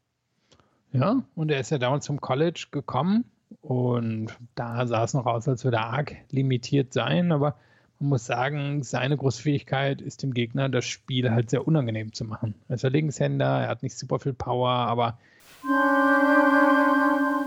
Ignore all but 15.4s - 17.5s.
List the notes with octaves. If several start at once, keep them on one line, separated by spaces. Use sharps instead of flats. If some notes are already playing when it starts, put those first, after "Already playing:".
C#4 D4 C6 G6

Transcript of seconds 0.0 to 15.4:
Ja, und er ist ja damals zum College gekommen und da sah es noch aus, als würde er arg limitiert sein, aber man muss sagen, seine große Fähigkeit ist dem Gegner, das Spiel halt sehr unangenehm zu machen. Er ist ein Linkshänder, er hat nicht super viel Power, aber